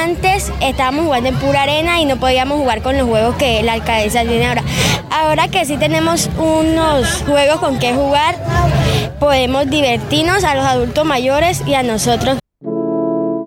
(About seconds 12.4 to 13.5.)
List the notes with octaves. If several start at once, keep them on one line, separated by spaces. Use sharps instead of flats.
C#3 F3 A3 E4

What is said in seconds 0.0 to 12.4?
antes, estábamos jugando en pura arena y no podíamos jugar con los juegos que la alcaldesa tiene ahora. Ahora que sí tenemos unos juegos con que jugar, podemos divertirnos a los adultos mayores y a nosotros